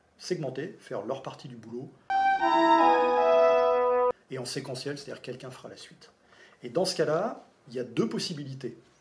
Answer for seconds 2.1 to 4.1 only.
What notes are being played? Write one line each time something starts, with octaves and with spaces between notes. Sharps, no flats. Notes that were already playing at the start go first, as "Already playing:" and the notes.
Already playing: G5
E4 A#5
B3 G#5
E5